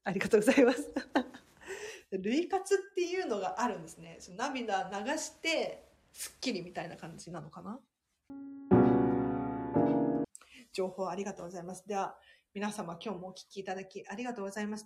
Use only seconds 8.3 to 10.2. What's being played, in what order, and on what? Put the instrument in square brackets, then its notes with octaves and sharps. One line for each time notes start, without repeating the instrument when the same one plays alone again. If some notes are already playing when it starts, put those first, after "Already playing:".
Already playing: [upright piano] C#4
C#2 B2 G3 C#4 F#4
C#3 E3 A#3 D4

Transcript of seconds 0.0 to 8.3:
ありがとうございます。類活っていうのがあるんですね。その涙流して、スッキリみたいな感じなのかな